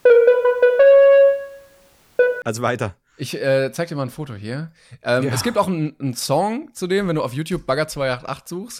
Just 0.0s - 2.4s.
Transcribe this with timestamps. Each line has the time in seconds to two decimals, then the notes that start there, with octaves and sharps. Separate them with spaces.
0.05 B4
0.10 A#4
0.27 B4
0.45 B4
0.62 B4
0.79 C#5
2.19 B4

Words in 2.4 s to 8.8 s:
Also weiter. Ich äh, zeig dir mal ein Foto hier. Ähm, ja. Es gibt auch einen, einen Song zu dem, wenn du auf YouTube Bagger 288 suchst,